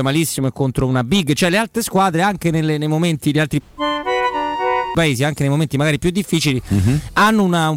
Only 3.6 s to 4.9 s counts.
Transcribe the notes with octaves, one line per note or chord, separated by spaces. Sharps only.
D4 C6
F#4 B4 B5
B5
D4 A#5
F#4 B4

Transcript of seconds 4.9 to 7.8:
paesi, anche nei momenti magari più difficili, hanno una- un